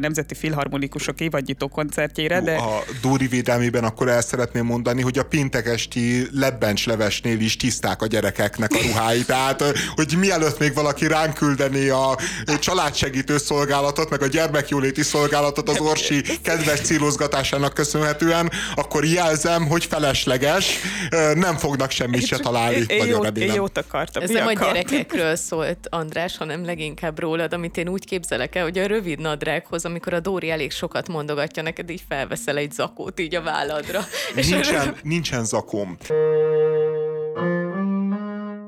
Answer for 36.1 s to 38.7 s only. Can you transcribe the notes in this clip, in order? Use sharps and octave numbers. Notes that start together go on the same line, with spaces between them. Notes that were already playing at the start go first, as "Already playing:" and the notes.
Already playing: D#3
F3
G3
G#3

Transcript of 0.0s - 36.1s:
Nemzeti Filharmonikusok évadnyitó koncertjére, de... A Dóri védelmében akkor el szeretném mondani, hogy a péntekesti lebbencslevesnél is tiszták a gyerekeknek a ruhái. Tehát, hogy mielőtt még valaki ránk küldené a családsegítő szolgálatot, meg a gyermekjóléti szolgálatot az Orsi kedves célozgatásának köszönhetően, akkor jelzem, hogy felesleges, nem fognak semmit se találni. Én, én, jót, én jót akartam. Ez nem a gyerekekről szólt, András, hanem leginkább rólad, amit én úgy képzelek el, hogy a rövid nadrághoz, amikor a Dóri elég sokat mondogatja neked, így felveszel egy zakót így a válladra. Nincsen, nincsen zakom.